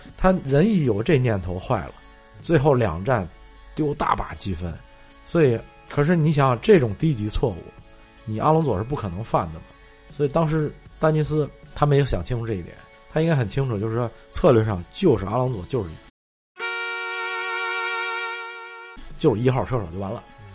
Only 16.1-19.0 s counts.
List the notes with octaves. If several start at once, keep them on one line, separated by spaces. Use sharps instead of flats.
F#4 A#4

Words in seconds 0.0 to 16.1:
他人一有这念头坏了，最后两站丢大把积分，所以。可是你想这种低级错误，你阿隆索是不可能犯的嘛？所以当时丹尼斯他没有想清楚这一点，他应该很清楚，就是说策略上就是阿隆索就是